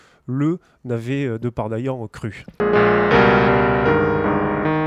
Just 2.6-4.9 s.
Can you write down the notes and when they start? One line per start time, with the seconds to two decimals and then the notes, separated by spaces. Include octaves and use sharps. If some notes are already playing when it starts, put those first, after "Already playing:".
Already playing: A#1 A#2 G#3 G#4
2.73 A#1 A#2 G#3
3.11 C#2 B2 G3 A#4
3.48 C#2 B2 G3
3.86 G1 G2 D#3 G#3 A#4
4.24 G1 G2 D#3 G#3
4.65 D#3